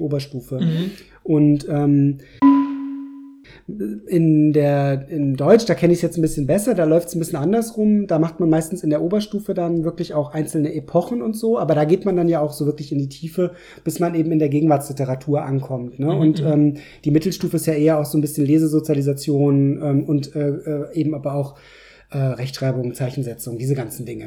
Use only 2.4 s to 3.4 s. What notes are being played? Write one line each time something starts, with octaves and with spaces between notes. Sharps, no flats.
C#4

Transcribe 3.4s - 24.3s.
in der in Deutsch, da kenne ich es jetzt ein bisschen besser, da läuft es ein bisschen andersrum. Da macht man meistens in der Oberstufe dann wirklich auch einzelne Epochen und so, aber da geht man dann ja auch so wirklich in die Tiefe, bis man eben in der Gegenwartsliteratur ankommt. Ne? Mhm. Und mhm. ähm, die Mittelstufe ist ja eher auch so ein bisschen Lesesozialisation ähm, und äh, äh, eben aber auch äh, Rechtschreibung, Zeichensetzung, diese ganzen Dinge.